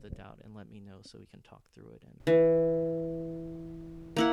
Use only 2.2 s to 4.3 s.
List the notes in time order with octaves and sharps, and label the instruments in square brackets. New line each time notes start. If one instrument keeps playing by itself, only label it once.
[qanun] E3
A#3 E4 F#5